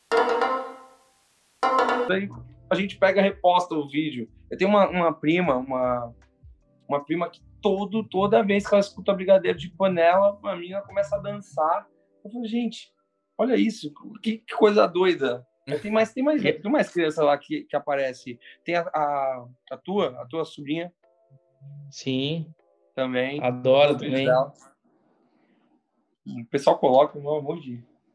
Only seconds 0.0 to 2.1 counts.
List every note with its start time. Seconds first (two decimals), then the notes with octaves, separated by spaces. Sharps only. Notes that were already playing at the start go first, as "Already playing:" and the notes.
0.12 A#3
0.17 B3
0.29 A#3
0.41 C4
1.63 C4
1.79 B3
1.89 B3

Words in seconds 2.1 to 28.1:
Aí a gente pega e reposta o vídeo. Eu tenho uma, uma prima, uma, uma prima que todo, toda vez que ela escuta Brigadeiro de Panela, a menina começa a dançar. Eu falei, gente, olha isso, que, que coisa doida. Tem mais, tem mais, tem mais criança lá que, que aparece. Tem a, a, a tua, a tua sobrinha. Sim. Também. Adoro também. Dela. O pessoal coloca, meu amor de.